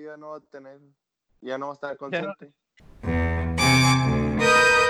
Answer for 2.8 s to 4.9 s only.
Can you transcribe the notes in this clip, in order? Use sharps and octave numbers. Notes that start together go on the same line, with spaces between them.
E2
C3 G#5 D6
D2
A#4 B4 D#5 D#6 G6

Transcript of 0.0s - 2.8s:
ya no va a tener, ya no va a estar Ya no- consciente.